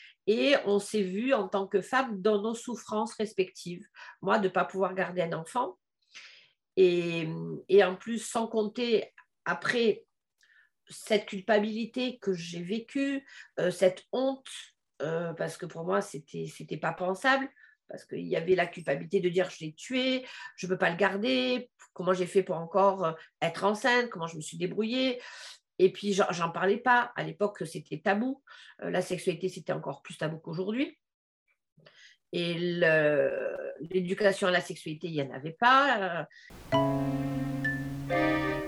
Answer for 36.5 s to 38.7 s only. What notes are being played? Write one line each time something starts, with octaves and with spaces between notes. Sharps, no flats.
C#3 C4 E5 B5
A6
D#4 G4 C5 D5 F5 C7